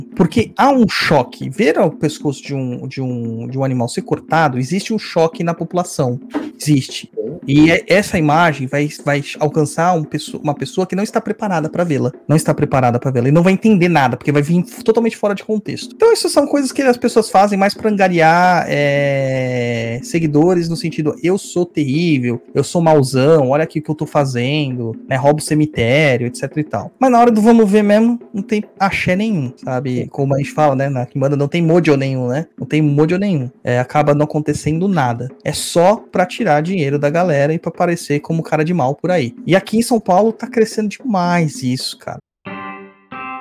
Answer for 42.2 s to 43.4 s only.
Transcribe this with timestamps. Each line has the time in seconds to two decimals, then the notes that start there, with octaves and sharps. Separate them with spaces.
42.46 G3 D4 G4 C5
43.12 C4 G4 C5